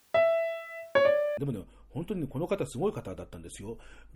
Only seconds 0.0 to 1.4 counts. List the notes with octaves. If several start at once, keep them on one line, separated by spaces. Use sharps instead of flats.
E5
C#5
D5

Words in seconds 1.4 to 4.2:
でもね、本当にこの方すごい方だったんですよ。